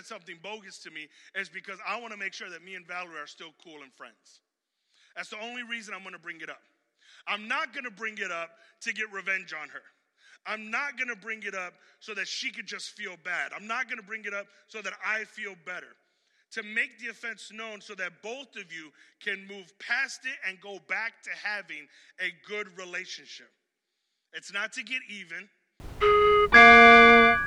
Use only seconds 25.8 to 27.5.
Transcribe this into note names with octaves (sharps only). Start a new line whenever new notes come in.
G#4
A#3 F5 D6 F#6 G#6